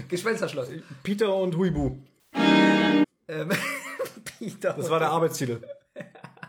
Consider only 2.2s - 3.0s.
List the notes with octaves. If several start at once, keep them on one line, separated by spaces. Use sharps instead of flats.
E3 G3 A#3 C#4 D#4 G#4
D4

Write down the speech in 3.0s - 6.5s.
Ähm, Peter. Das war der Arbeitstitel.